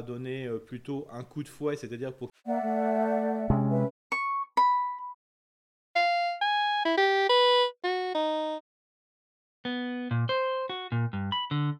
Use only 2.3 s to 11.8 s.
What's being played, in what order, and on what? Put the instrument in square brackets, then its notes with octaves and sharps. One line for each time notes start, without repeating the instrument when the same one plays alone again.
[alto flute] A#3 [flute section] D5 E5 F#5
[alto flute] A3
[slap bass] C3 G#3 [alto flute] C#4
[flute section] B4 E5
[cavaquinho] C#6
B5
[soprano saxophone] F5
G#5
E4
G4
B4
F#4
D#4
[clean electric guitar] B3
A#2
C5
F#4
A#2
G2
B5
D3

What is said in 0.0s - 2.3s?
donner euh, plutôt un coup de fouet, c'est-à-dire pour